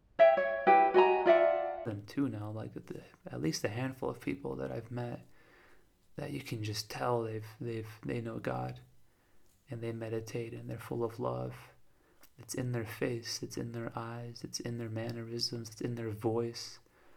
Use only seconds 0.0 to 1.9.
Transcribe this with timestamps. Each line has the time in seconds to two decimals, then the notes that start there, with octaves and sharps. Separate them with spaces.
0.19 C#5 E5 G5
0.37 C#5
0.67 E4 G4 B4
0.94 F#4 D#5 G#5 A#5
1.26 F4 D5 E5 F#5